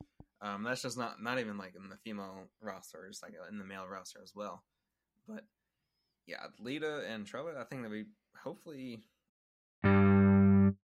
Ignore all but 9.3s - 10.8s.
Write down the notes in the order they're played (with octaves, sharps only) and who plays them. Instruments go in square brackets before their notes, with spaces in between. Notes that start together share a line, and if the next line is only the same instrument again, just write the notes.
[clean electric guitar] G2 G3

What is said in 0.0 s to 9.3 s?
Um, that's just not not even like in the female roster, just like in the male roster as well. But yeah, Lita and Charlotte. I think that we hopefully,